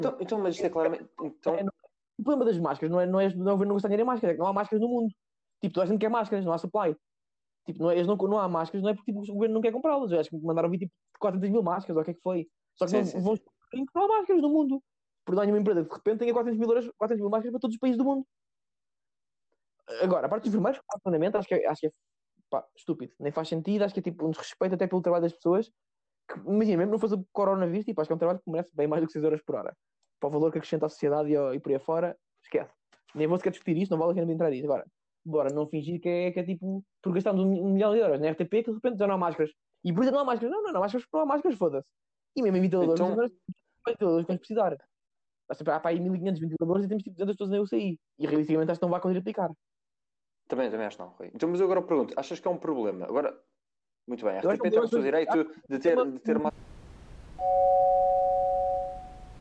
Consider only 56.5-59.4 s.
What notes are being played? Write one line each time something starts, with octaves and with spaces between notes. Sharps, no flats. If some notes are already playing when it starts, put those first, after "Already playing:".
C#5 F#5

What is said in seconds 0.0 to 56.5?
Então, então mas isto é claramente. Então... É, o problema das máscaras não é, não é não, não gastar dinheiro em máscaras, é que não há máscaras no mundo. Tipo, toda a gente quer máscaras, não há supply. Tipo, não, é, não, não há máscaras, não é porque tipo, o governo não quer comprá-las. Eu acho que mandaram vir tipo 400 mil máscaras, ou o que é que foi. Só que sim, não, sim, vão comprar máscaras no mundo. Por dar uma empresa que de repente tenha 400 mil, euros, 400 mil máscaras para todos os países do mundo. Agora, a parte dos enfermeiros, fundamentalmente, acho que, é, acho que é pá, estúpido, nem faz sentido, acho que é tipo um desrespeito até pelo trabalho das pessoas. Que, imagina, mesmo não fosse o coronavírus, tipo, acho que é um trabalho que merece bem mais do que 6 horas por hora. Para o valor que acrescenta à sociedade e, e por aí fora, esquece. Nem vou sequer discutir isso, não vale a pena entrar nisso. Agora, bora não fingir que é, que é tipo, porque gastamos um, milhão de euros na RTP que de repente já não há máscaras. E por isso não há máscaras. Não, não, não há máscaras, não há máscaras, foda-se. E mesmo em ventiladores, então... ventiladores vamos precisar. Há para aí 1500 ventiladores e temos tipo 200 pessoas na UCI. E realisticamente acho que não vai conseguir aplicar. Também, também acho não, Rui. Então, mas eu agora pergunto, achas que é um problema? Agora, Muito bem, a RTP é tem o seu direito de ter, uma- de ter uma